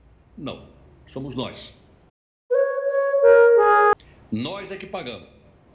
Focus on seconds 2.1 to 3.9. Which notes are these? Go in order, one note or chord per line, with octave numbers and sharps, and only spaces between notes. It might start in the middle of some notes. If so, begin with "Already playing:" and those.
B4
C#5
C#5
A#4
G#4